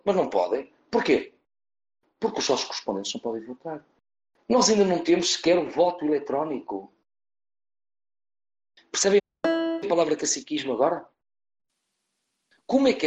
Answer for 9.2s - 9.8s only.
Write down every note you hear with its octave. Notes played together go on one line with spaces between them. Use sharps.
E4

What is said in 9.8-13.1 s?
a palavra caciquismo agora? Como é que